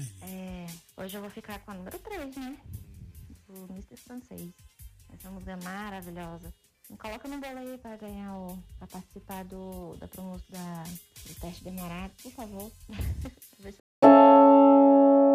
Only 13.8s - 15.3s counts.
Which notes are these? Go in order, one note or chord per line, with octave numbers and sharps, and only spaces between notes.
C#4 A4 E5 F5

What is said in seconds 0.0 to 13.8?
É, hoje eu vou ficar com a número 3, né? Do Mr. Francês. Essa música é maravilhosa. Me coloca no bolo aí pra ganhar o. pra participar do, da promoção da, do teste demorado, por favor. pra ver se